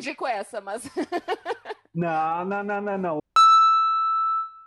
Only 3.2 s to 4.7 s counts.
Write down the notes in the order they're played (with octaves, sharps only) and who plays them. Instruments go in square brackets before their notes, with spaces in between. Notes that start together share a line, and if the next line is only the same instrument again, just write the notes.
[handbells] E6